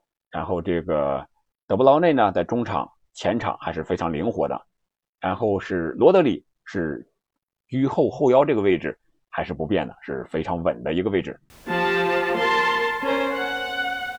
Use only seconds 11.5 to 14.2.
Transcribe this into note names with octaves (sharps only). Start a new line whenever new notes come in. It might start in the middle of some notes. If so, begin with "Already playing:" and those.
F3 G4 A5
A#4 A5 C6
C#4 A#4 C5
F#5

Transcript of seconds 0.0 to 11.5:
然后这个德布劳内呢，在中场前场还是非常灵活的。然后是罗德里是居后后腰这个位置。还是不变的，是非常稳的一个位置。